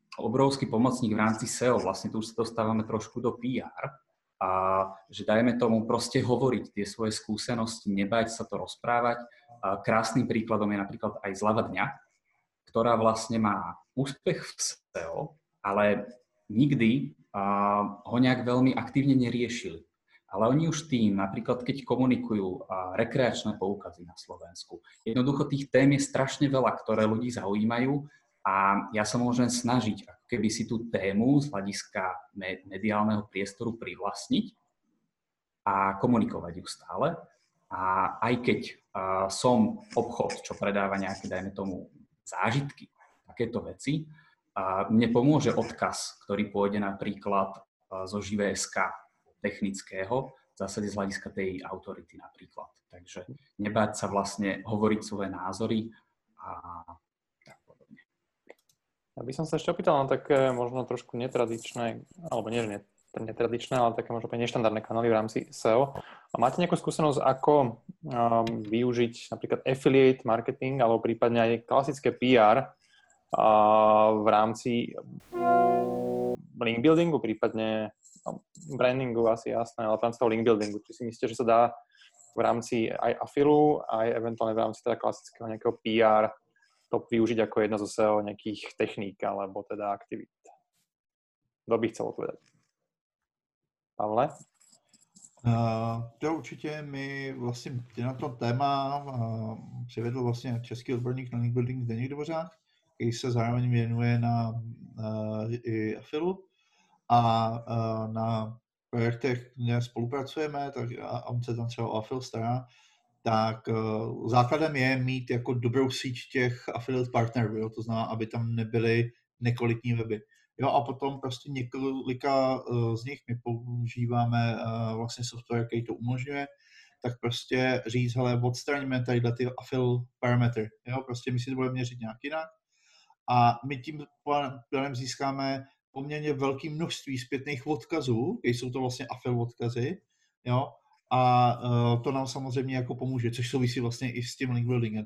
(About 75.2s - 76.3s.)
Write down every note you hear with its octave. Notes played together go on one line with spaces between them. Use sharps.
B2 F#3 F4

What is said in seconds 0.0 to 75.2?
obrovský pomocník v rámci SEO. Vlastne tu už sa dostávame trošku do PR, a že dajme tomu proste hovoriť tie svoje skúsenosti, nebať sa to rozprávať. Krásnym príkladom je napríklad aj zľava dňa, ktorá vlastne má úspech v SEO, ale nikdy ho nejak veľmi aktívne neriešili. Ale oni už tým, napríklad keď komunikujú rekreačné poukazy na Slovensku, jednoducho tých tém je strašne veľa, ktoré ľudí zaujímajú a ja sa môžem snažiť keby si tú tému z hľadiska mediálneho priestoru privlastniť a komunikovať ju stále. A aj keď som obchod, čo predáva nejaké, dajme tomu, zážitky, takéto veci, mne pomôže odkaz, ktorý pôjde napríklad zo živé.sk technického, v zásade z hľadiska tej autority napríklad. Takže nebáť sa vlastne hovoriť svoje názory a. Ja by som sa ešte opýtal na také možno trošku netradičné, alebo nie, že netradičné, ale také možno neštandardné kanály v rámci SEO. A máte nejakú skúsenosť, ako um, využiť napríklad affiliate marketing alebo prípadne aj klasické PR v rámci